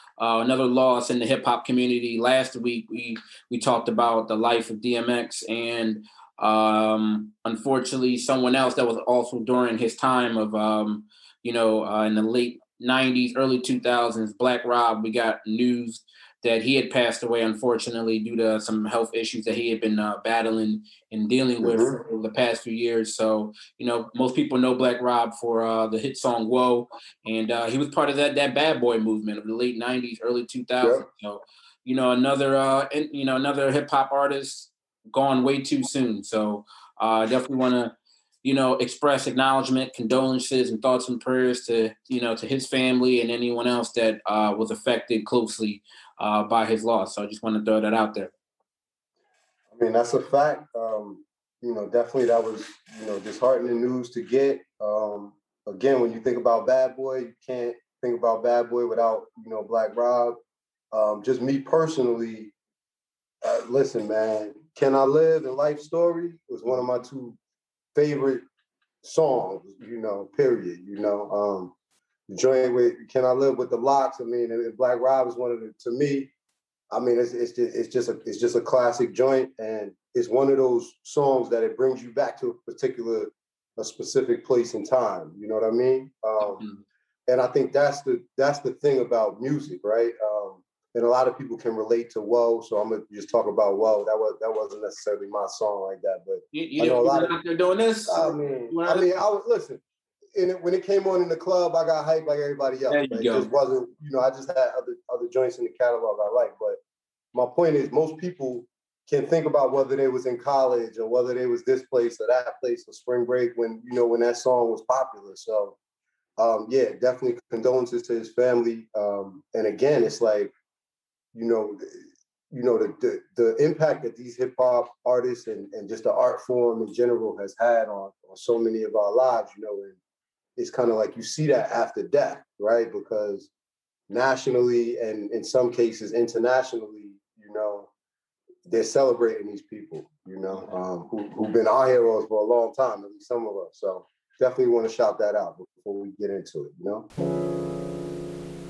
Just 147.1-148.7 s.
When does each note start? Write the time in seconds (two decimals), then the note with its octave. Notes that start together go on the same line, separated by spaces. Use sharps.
147.18 D3 F3 C#4 G#4 B4 E5